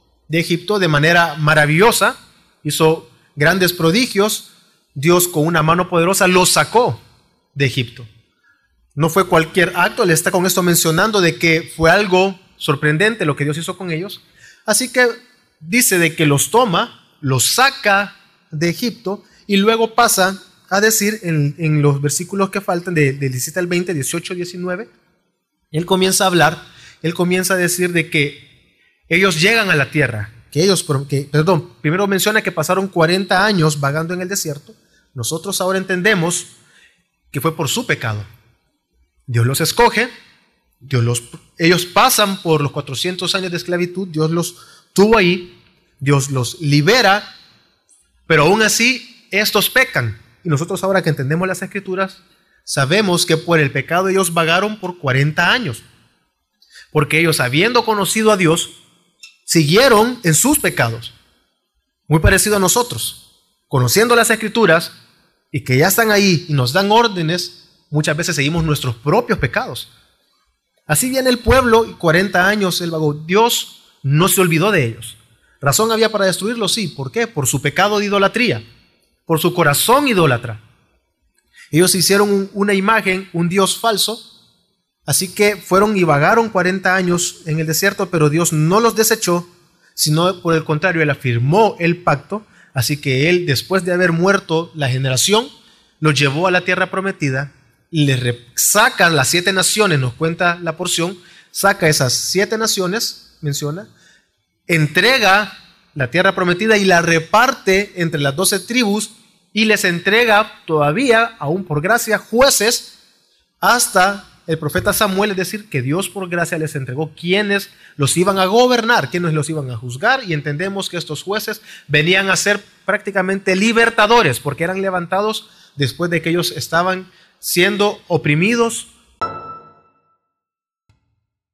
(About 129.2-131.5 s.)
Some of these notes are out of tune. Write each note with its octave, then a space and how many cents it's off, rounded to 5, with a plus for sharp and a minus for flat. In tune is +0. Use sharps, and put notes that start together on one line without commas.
E6 +5